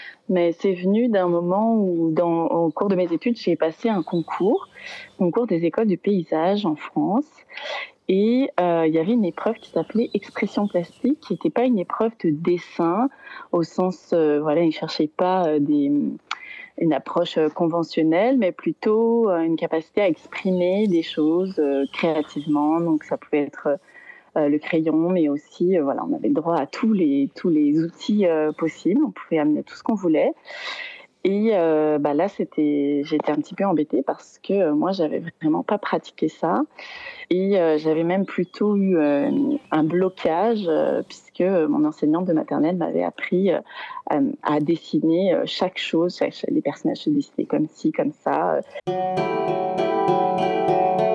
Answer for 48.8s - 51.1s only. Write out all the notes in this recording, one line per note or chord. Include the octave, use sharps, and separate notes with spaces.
F#3
A3 E4 G4
F#3
A3 E4 G4
F#3
A3 E4 G4
F#3
A3